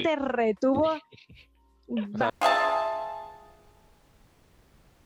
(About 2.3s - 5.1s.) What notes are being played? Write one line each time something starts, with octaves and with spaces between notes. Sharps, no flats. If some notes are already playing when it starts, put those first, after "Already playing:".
F4 G#4 E5 A5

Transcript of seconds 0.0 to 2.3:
te retuvo O sea,